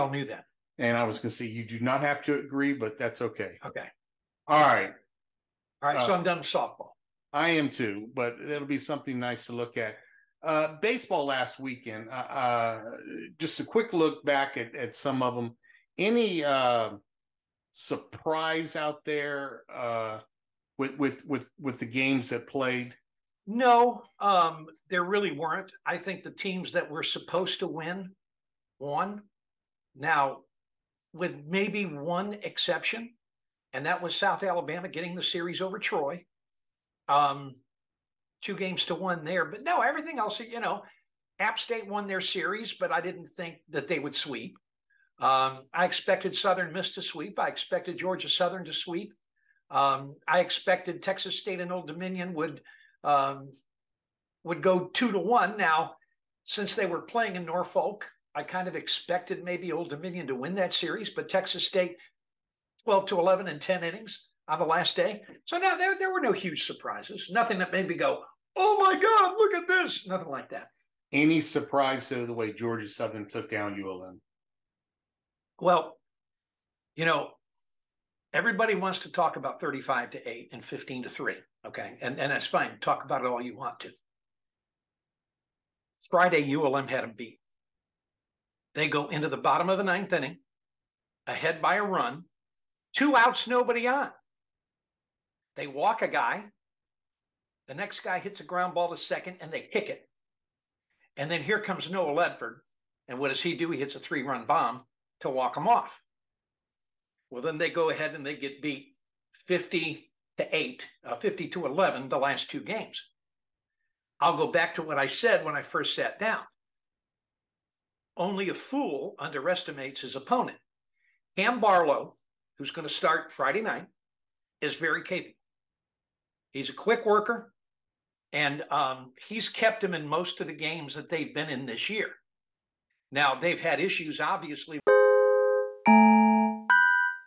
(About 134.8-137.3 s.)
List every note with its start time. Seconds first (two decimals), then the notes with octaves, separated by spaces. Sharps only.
134.87 G#4 C5
135.86 A3 G#5 A#5 D7
136.70 B5 F#6 G6